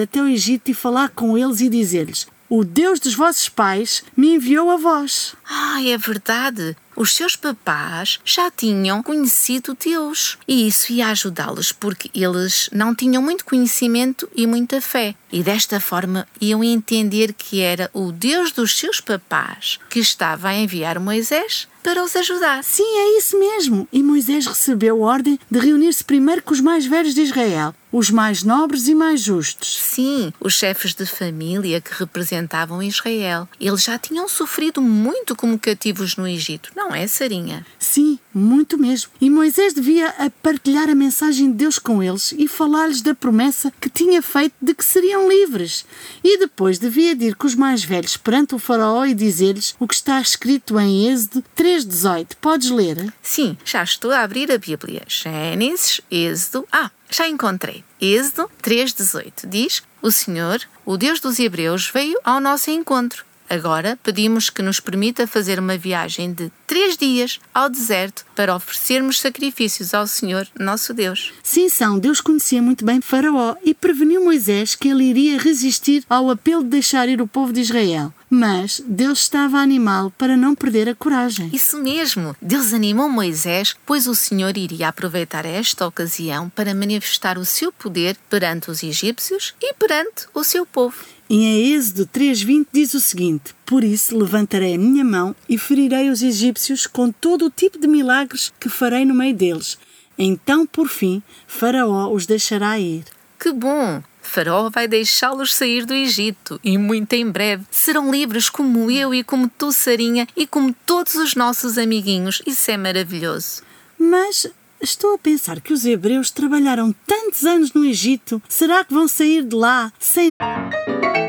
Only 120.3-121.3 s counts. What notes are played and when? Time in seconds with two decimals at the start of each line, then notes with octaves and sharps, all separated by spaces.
120.40 D2 F5 A#5
120.55 F#2 A#2
120.71 D#5 A#6
120.87 C#3 G3 B3 D5
121.02 E4 F#4 F5 C#6 B6 C#7
121.14 E3 A3 G5 C#7 E7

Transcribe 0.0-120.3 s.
até o Egito e falar com eles e dizer-lhes: O Deus dos vossos pais me enviou a vós. Ah, é verdade. Os seus papás já tinham conhecido Deus e isso ia ajudá-los porque eles não tinham muito conhecimento e muita fé. E desta forma iam entender que era o Deus dos seus papás que estava a enviar Moisés para os ajudar. Sim, é isso mesmo. E Moisés recebeu ordem de reunir-se primeiro com os mais velhos de Israel, os mais nobres e mais justos. Sim, os chefes de família que representavam Israel. Eles já tinham sofrido muito como cativos no Egito, não é, Sarinha? Sim, muito mesmo. E Moisés devia partilhar a mensagem de Deus com eles e falar-lhes da promessa que tinha feito de que seriam livres. E depois devia de ir com os mais velhos perante o faraó e dizer-lhes o que está escrito em Êxodo 3.18. Podes ler? Sim, já estou a abrir a Bíblia. Gênesis, Êxodo. Ah, já encontrei. Êxodo 3,18 diz: O Senhor, o Deus dos Hebreus, veio ao nosso encontro. Agora pedimos que nos permita fazer uma viagem de três dias ao deserto para oferecermos sacrifícios ao Senhor, nosso Deus. Sim, são. Deus conhecia muito bem Faraó e preveniu Moisés que ele iria resistir ao apelo de deixar ir o povo de Israel. Mas Deus estava a animá-lo para não perder a coragem. Isso mesmo! Deus animou Moisés, pois o Senhor iria aproveitar esta ocasião para manifestar o seu poder perante os egípcios e perante o seu povo. Em Êxodo 3.20 diz o seguinte: Por isso levantarei a minha mão e ferirei os egípcios com todo o tipo de milagres que farei no meio deles. Então, por fim, Faraó os deixará ir. Que bom! Faraó vai deixá-los sair do Egito e muito em breve serão livres como eu e como tu, Sarinha, e como todos os nossos amiguinhos. Isso é maravilhoso. Mas estou a pensar que os hebreus trabalharam tantos anos no Egito. Será que vão sair de lá sem